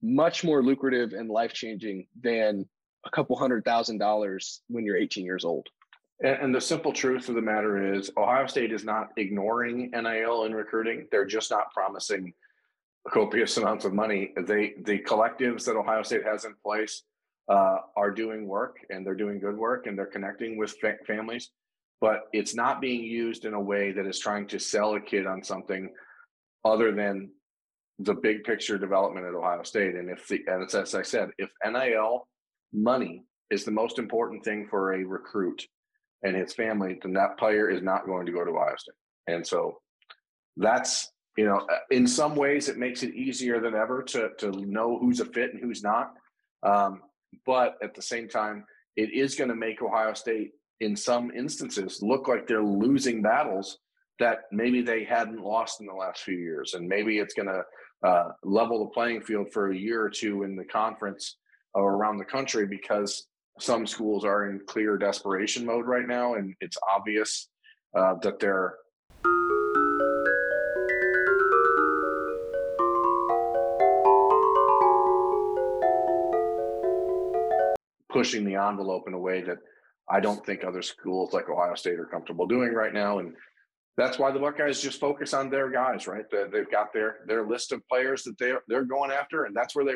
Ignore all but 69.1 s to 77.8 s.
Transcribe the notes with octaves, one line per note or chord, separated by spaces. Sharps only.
F4 D#6 F6
G#4
D4 E6 F#6
C#5
B4 F#6 G#6
D5
F#4
A6 B6
F#4 G6 A6
F#6 G#6
G4 F6 G6
E6 F#6
A#4 D6 E6
E6 F#6
D#4 D#6 F6
C#5
A#4
C#5
F4 C6 D6
C6
F4 B5 C#6
A#4 F5 G5
C#5
G4 E5 F#5
G4 A5 B5
A4 A#5 C6
B5 C#6
C#5 C6 D6
A5 B5
F#4 G#5 A#5
F#4
G#4
C5
F4 E5 F#5
F4 E5
A4 F5
C#5
F#4 E5
F#4
A4 F5
E5 F#5
C#5